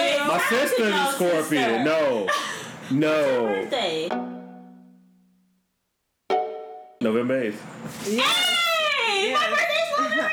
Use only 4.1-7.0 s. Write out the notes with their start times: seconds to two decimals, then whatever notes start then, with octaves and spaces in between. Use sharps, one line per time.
4.11 F#3 B3
6.30 A4 D#5 F#5